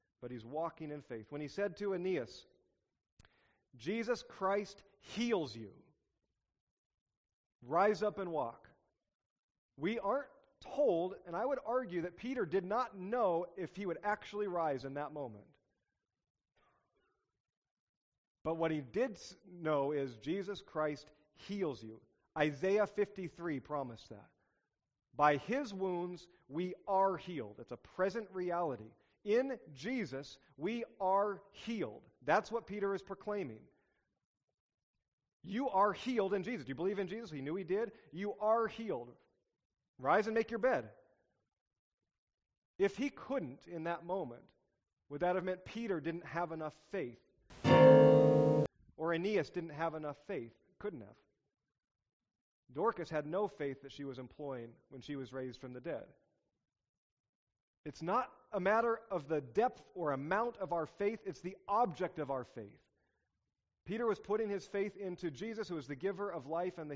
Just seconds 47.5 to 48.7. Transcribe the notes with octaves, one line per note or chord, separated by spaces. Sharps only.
D3 D#3 A3 C4 C5